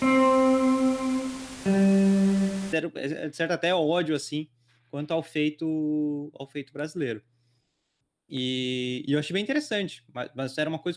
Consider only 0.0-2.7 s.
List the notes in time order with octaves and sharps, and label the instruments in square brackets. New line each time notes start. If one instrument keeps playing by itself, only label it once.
[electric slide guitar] C4
G3